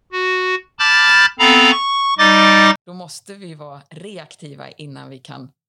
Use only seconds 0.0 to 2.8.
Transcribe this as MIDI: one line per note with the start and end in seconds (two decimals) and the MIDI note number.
0.12 0.55 66
0.79 1.26 81
0.79 1.26 83
0.79 1.26 86
0.79 1.26 89
0.79 1.26 91
0.79 1.26 93
1.39 1.71 59
1.39 1.71 60
1.39 1.71 69
1.39 1.71 77
1.39 1.71 82
1.39 1.71 83
1.71 2.14 85
2.18 2.71 55
2.18 2.71 63
2.18 2.71 75
2.18 2.71 86
2.18 2.71 93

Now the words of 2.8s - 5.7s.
Då måste vi vara reaktiva innan vi kan